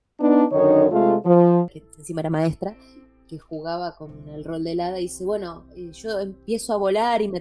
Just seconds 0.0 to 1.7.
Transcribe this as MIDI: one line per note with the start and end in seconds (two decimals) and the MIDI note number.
0.20 0.44 59
0.20 0.44 62
0.20 0.44 63
0.51 0.86 42
0.51 0.86 50
0.51 0.86 51
0.51 0.86 63
0.51 0.86 73
0.90 1.15 48
0.90 1.15 56
0.90 1.15 57
0.90 1.15 65
1.25 1.60 53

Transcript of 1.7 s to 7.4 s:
que encima era maestra, que jugaba con el rol de helada, dice, bueno, eh, yo empiezo a volar y me